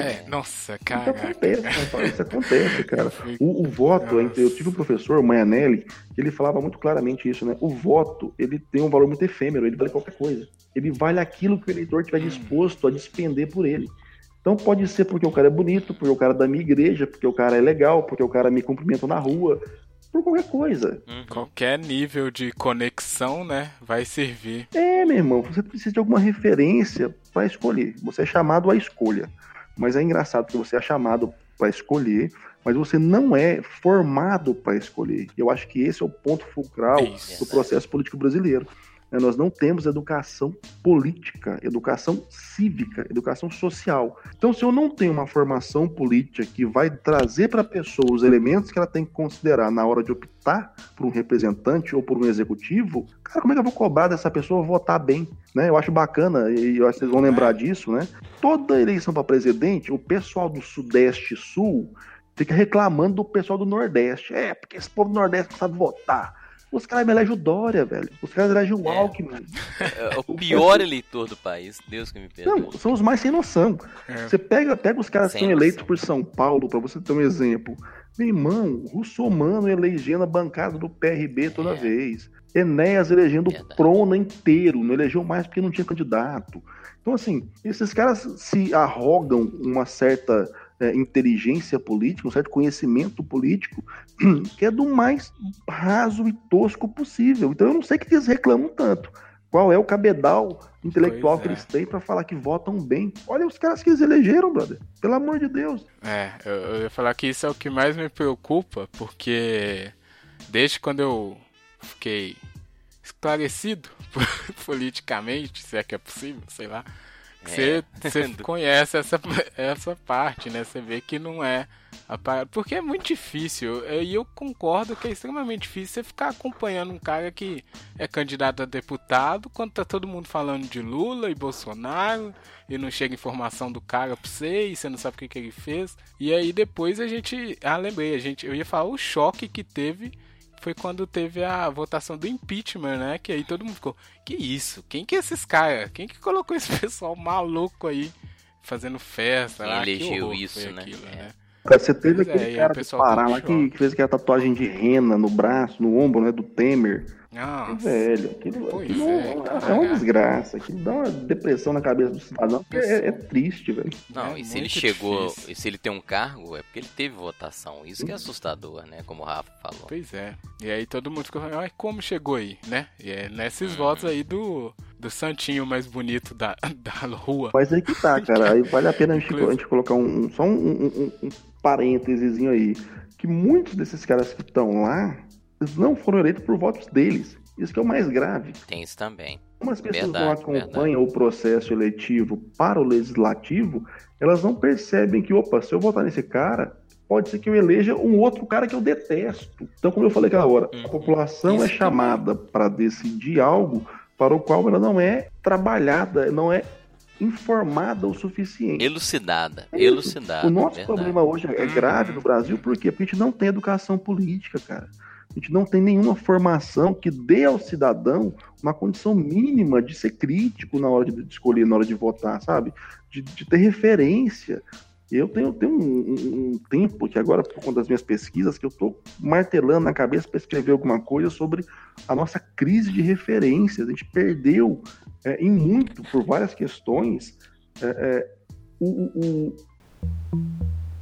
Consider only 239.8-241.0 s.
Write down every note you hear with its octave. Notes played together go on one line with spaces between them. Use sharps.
E2
E3
E2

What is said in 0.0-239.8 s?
É, nossa, Isso cara. acontece, Rafael, isso acontece, cara. O, o voto, eu tive um professor, o Maianelli, que ele falava muito claramente isso, né? O voto, ele tem um valor muito efêmero, ele vale qualquer coisa. Ele vale aquilo que o eleitor estiver disposto a despender por ele. Então pode ser porque o cara é bonito, porque o cara é da minha igreja, porque o cara é legal, porque o cara me cumprimenta na rua, por qualquer coisa. Uhum. Qualquer nível de conexão, né, vai servir. É, meu irmão, você precisa de alguma referência para escolher. Você é chamado à escolha. Mas é engraçado que você é chamado para escolher, mas você não é formado para escolher. Eu acho que esse é o ponto fulcral Isso. do processo político brasileiro. Né, nós não temos educação política, educação cívica, educação social. Então, se eu não tenho uma formação política que vai trazer para a pessoa os elementos que ela tem que considerar na hora de optar por um representante ou por um executivo, cara, como é que eu vou cobrar dessa pessoa votar bem? Né? Eu acho bacana, e eu acho que vocês vão lembrar disso, né? Toda eleição para presidente, o pessoal do Sudeste e Sul fica reclamando do pessoal do Nordeste. É, porque esse povo do Nordeste não sabe votar. Os caras me elegem o Dória, velho. Os caras elegem o É. Alckmin. É o pior eleitor do país, Deus que me perdoe. Não, são os mais sem noção. É. Você pega, pega os caras que Sem são eleitos por São Paulo, pra você ter um exemplo. Meu irmão, Russomano elegendo a bancada do PRB toda É. vez. Enéas elegendo o Verdade. Prona inteiro, não elegeu mais porque não tinha candidato. Então, assim, esses caras se arrogam uma certa é, inteligência política, um certo conhecimento político, que é do mais raso e tosco possível. Então, eu não sei que eles reclamam tanto. Qual é o cabedal intelectual Pois que é. eles têm pra falar que votam bem? Olha os caras que eles elegeram, brother. Pelo amor de Deus. É, eu, eu ia falar que isso é o que mais me preocupa, porque desde quando eu fiquei esclarecido politicamente, se é que é possível, sei lá, você, você conhece essa, essa parte, né? Você vê que não é a. Porque é muito difícil, e eu concordo que é extremamente difícil você ficar acompanhando um cara que é candidato a deputado quando tá todo mundo falando de Lula e Bolsonaro e não chega informação do cara pra você e você não sabe o que, que ele fez. E aí depois a gente. Ah, lembrei, a gente, eu ia falar o choque que teve foi quando teve a votação do impeachment, né? Que aí todo mundo ficou, que isso? Quem que é esses caras? Quem que colocou esse pessoal maluco aí fazendo festa? Quem lá? Que elegeu horror isso, né? aquilo, É. né? Cara, você teve Pois é, aquele aí cara de Pará tá lá que, que fez aquela tatuagem de rena no braço, no ombro, né? Do Temer. Nossa. Velho, aquilo, aquilo é, é, é uma desgraça. Aquilo dá uma depressão na cabeça do cidadão. porque É, é triste, velho. Não, É e se ele chegou, difícil. e se ele tem um cargo, é porque ele teve votação. Isso Uhum. que é assustador, né? Como o Rafa falou. Pois é. E aí todo mundo ficou falando, "Ai, como chegou aí, né? E é Uhum. nesses votos aí do, do santinho mais bonito da, da rua. Mas aí que tá, cara. Aí vale a pena a gente, a gente colocar um, um- só um, um, um- um parênteses aí. Que muitos desses caras que estão lá, eles não foram eleitos por votos deles. Isso que é o mais grave. Tem isso também. Como as pessoas Verdade, não acompanham o processo eletivo para o legislativo, elas não percebem que, opa, se eu votar nesse cara, pode ser que eu eleja um outro cara que eu detesto. Então, como eu falei aquela hora, a Uhum. população Isso é chamada para decidir algo para o qual ela não é trabalhada, não é informada o suficiente. Elucidada. É. Elucidada. O nosso verdade. problema hoje é grave no Brasil, por quê? Porque a gente não tem educação política, cara. A gente não tem nenhuma formação que dê ao cidadão uma condição mínima de ser crítico na hora de escolher, na hora de votar, sabe? De, de ter referência. Eu tenho, tenho um, um- um tempo que agora, por conta das minhas pesquisas, que eu estou martelando na cabeça para escrever alguma coisa sobre a nossa crise de referências. A gente perdeu é, em muito, por várias questões, é, é, o, o,